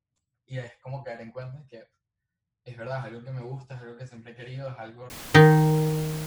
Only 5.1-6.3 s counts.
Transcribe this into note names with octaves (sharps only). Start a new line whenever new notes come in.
D#3 D#4